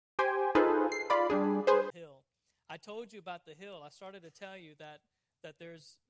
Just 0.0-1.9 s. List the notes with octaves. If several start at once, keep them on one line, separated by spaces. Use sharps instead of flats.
G4 C5 G5 G#5
D#4 F4 G#4 A4 B4 C5
C7
F4 D5 B5
G3 D4 G#4
G#4 B4 C5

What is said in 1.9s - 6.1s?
hill. I told you about the hill. I started to tell you that that there's